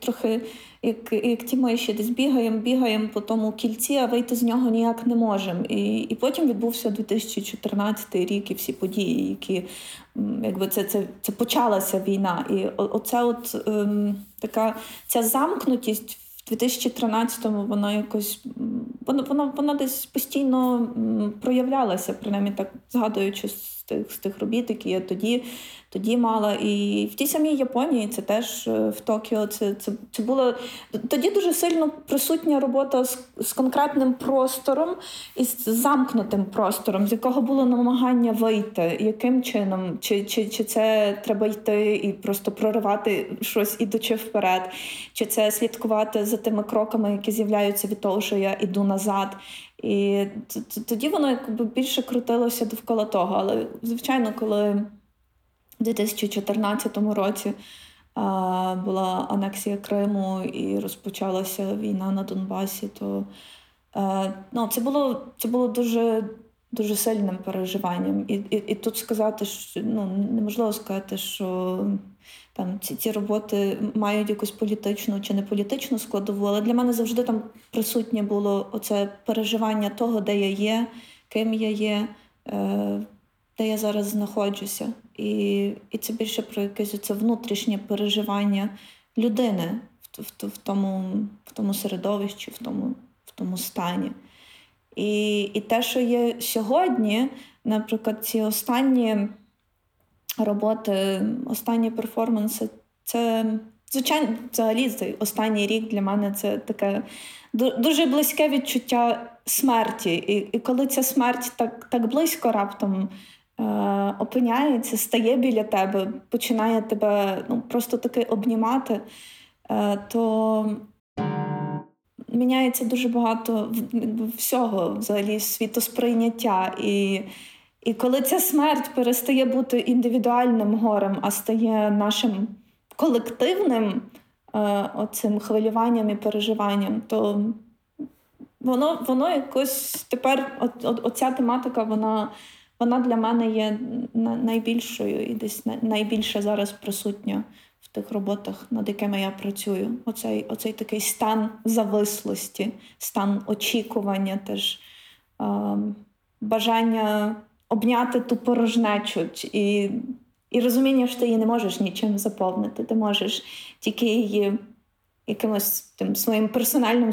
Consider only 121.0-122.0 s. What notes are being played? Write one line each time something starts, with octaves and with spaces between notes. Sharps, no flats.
D3 D#3 F#3 G#3 D4